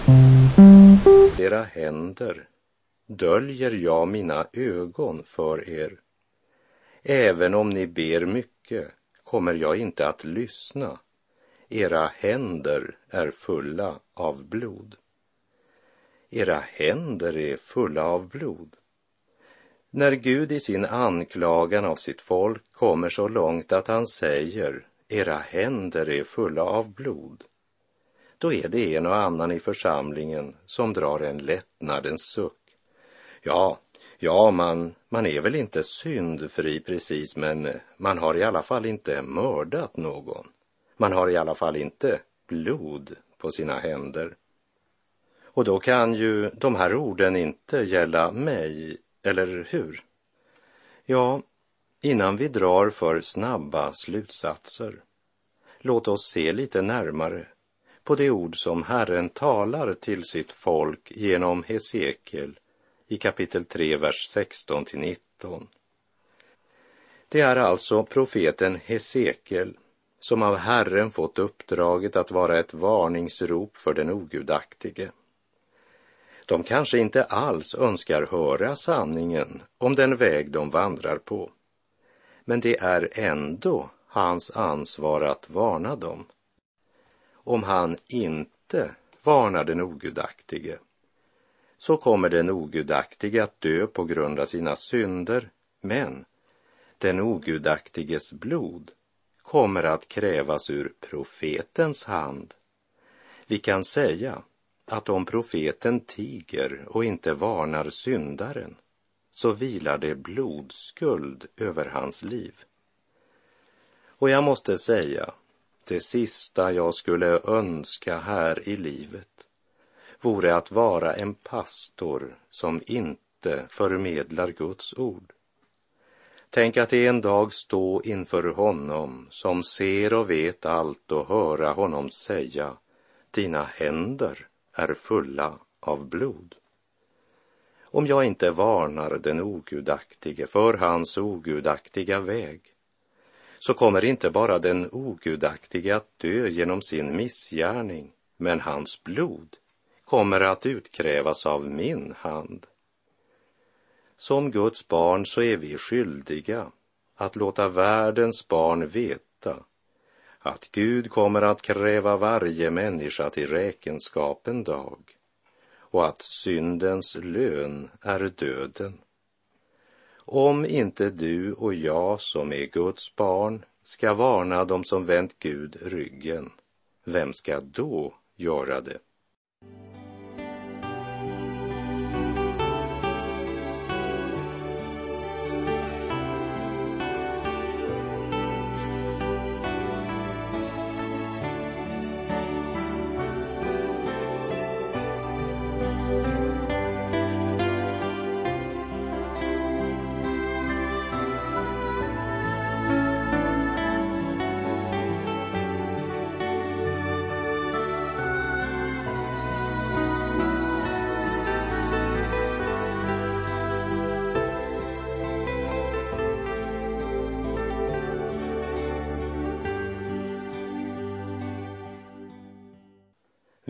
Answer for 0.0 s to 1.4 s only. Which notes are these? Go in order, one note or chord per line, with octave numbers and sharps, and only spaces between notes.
C3
G3
G4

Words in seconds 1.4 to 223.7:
era händer döljer jag mina ögon för er. Även om ni ber mycket kommer jag inte att lyssna. Era händer är fulla av blod. Era händer är fulla av blod. När Gud i sin anklagan av sitt folk kommer så långt att han säger era händer är fulla av blod, då är det en och annan i församlingen som drar en lättnadens suck. Ja, ja, man, man är väl inte syndfri precis, men man har i alla fall inte mördat någon. Man har i alla fall inte blod på sina händer. Och då kan ju de här orden inte gälla mig eller hur? Ja, innan vi drar för snabba slutsatser, låt oss se lite närmare på de ord som Herren talar till sitt folk genom Hesekiel i kapitel 3, vers 16 till 19. Det är alltså profeten Hesekiel som av Herren fått uppdraget att vara ett varningsrop för den ogudaktige. De kanske inte alls önskar höra sanningen om den väg de vandrar på. Men det är ändå hans ansvar att varna dem. Om han inte varnar den ogudaktige så kommer den ogudaktige att dö på grund av sina synder, men den ogudaktiges blod kommer att krävas ur profetens hand. Vi kan säga att om profeten tiger och inte varnar syndaren så vilar det blodskuld över hans liv. Och jag måste säga, det sista jag skulle önska här i livet vore att vara en pastor som inte förmedlar Guds ord. Tänk att en dag stå inför honom som ser och vet allt och höra honom säga, dina händer är fulla av blod. Om jag inte varnar den ogudaktige för hans ogudaktiga väg, så kommer inte bara den ogudaktige att dö genom sin missgärning, men hans blod kommer att utkrävas av min hand. Som Guds barn så är vi skyldiga att låta världens barn veta att Gud kommer att kräva varje människa till räkenskap en dag och att syndens lön är döden. Om inte du och jag som är Guds barn ska varna dem som vänt Gud ryggen, vem ska då göra det?